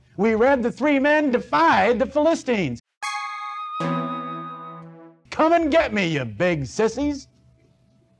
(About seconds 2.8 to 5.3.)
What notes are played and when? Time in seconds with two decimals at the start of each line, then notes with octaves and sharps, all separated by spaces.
3.03 G#5 C#6 D#6 C7
3.80 E3 B3 C4 C#5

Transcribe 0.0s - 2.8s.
We read the three men defied the Philistines.